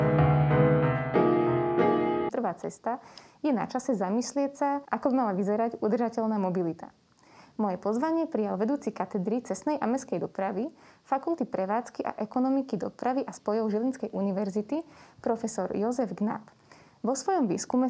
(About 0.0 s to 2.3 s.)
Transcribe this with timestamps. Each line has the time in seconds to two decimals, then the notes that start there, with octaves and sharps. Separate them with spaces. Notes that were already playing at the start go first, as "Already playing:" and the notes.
Already playing: D2 C3 D#3 G#3 B3
0.19 D2
0.50 C3 D#3 G#3 B3
0.82 C3
1.14 F3 A#3 D#4 G#4
1.46 C3
1.78 F3 A#3 D#4 G#4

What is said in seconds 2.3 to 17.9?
trvá cesta, je na čase zamyslieť sa, ako by mala vyzerať udržateľná mobilita. Moje pozvanie prijal vedúci katedry cestnej a mestskej dopravy, Fakulty prevádzky a ekonomiky dopravy a spojov Žilinskej univerzity, profesor Jozef Gnab. Vo svojom výskume